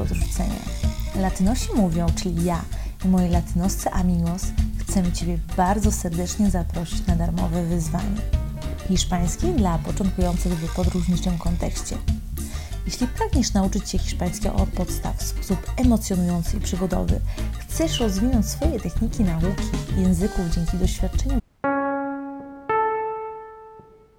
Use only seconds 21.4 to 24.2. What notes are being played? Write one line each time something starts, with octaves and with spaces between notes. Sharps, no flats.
C#4
A4